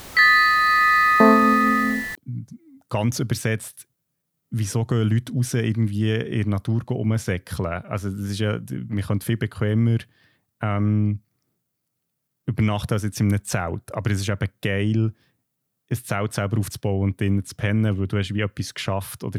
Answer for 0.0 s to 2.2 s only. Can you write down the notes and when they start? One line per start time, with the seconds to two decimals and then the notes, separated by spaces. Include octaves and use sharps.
0.17 D#6 A6 B6
1.20 A3 C4